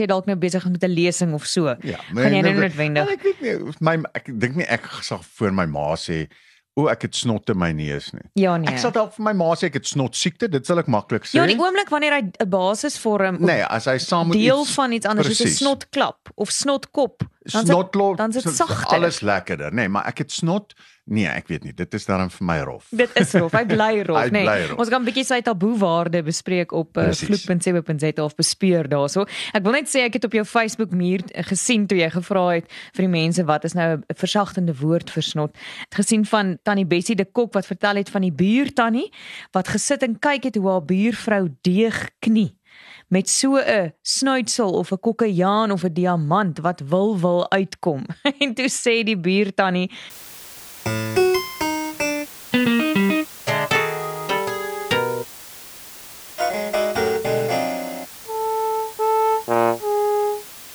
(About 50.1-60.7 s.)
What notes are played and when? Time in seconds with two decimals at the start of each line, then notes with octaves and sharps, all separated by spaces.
50.86 A2
51.16 F#4
51.35 C6
51.61 D#4
52.00 D4
52.54 B3
52.66 A#3
52.80 D#4
52.96 G3
53.10 D#4
53.47 D3 G#3 E4
53.71 D#3 F#4 G#4 A4
54.29 G3 A4
54.47 G#4
54.91 B2 A#4
56.38 D#4 F4 B4 C#6
56.50 F#3 G#3
56.73 G#3 D#4 E4 F#4 D5
56.95 F#2 A2 F#3 F#4 G4 A#4
57.25 B2 D3 G3 G#3
57.48 F3 F#3 C4 D4 D#4
58.28 A4
59.00 A4
59.48 A#2
59.83 G#4